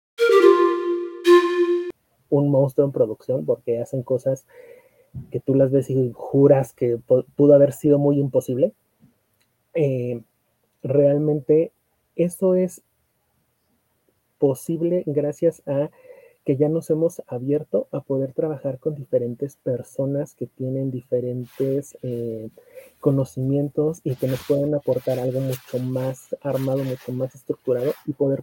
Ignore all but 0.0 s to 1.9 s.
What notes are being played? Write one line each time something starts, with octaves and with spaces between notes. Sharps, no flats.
A#4
G4
F4
F4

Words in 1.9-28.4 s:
un monstruo en producción porque hacen cosas que tú las ves y juras que pudo haber sido muy imposible. Eh, realmente eso es posible gracias a que ya nos hemos abierto a poder trabajar con diferentes personas que tienen diferentes eh, conocimientos y que nos pueden aportar algo mucho más armado, mucho más estructurado y poder